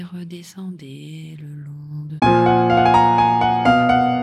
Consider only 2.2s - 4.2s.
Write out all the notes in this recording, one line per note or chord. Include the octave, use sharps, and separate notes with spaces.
A#2 F3 G#5
F#5
F5
F#5
G#5
A#5
G#5
F#5
B2 F5
F#5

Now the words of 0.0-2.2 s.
redescendez le long de